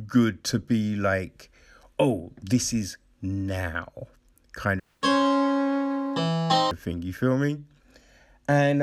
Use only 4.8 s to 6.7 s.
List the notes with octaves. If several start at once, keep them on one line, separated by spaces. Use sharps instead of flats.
C#4 C5 C#5
E3
C4 D#4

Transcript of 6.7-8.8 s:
of thing. You feel me? And